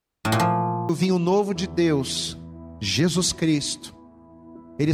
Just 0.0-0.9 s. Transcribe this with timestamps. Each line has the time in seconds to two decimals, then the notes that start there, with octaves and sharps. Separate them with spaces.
0.25 A2
0.32 A#2
0.40 F3